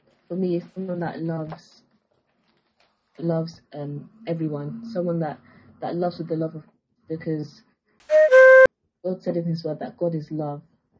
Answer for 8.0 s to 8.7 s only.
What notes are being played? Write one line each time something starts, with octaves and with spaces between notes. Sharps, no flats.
D#5
C5